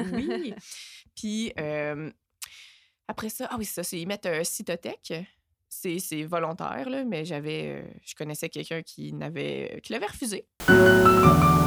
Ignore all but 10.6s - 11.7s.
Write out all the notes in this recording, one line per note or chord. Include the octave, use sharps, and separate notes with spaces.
B1 A2 F#3 F#6
F#6
E6
E6
E1 E2 D3 A3 D6
D6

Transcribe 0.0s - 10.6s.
oui. Puis euh, après ça, ah oui, c'est ça, c'est ils mettent un cytotec. C'est c'est volontaire, là, mais j'avais, euh, je connaissais quelqu'un qui, n'avait, qui l'avait refusé,